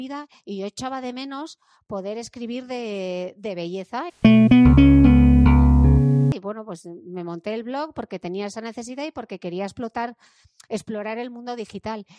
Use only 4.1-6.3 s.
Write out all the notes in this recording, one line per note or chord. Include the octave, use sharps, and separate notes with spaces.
B2 A3
B3
C#2
C#4
C#2 B3
C#2
C#3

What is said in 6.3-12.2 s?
Y bueno, pues me monté el blog porque tenía esa necesidad y porque quería explotar explorar el mundo digital.